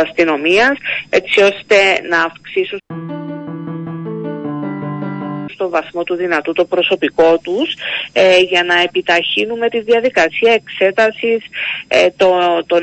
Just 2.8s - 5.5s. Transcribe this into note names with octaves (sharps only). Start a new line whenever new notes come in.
E3
D4
D4
E3
E3
E3
A3
D4
D3
G3
D3
G3
D3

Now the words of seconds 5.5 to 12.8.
στο βαθμό του δυνατού το προσωπικό τους ε, για να επιταχύνουμε τη διαδικασία εξέτασης ε, το, των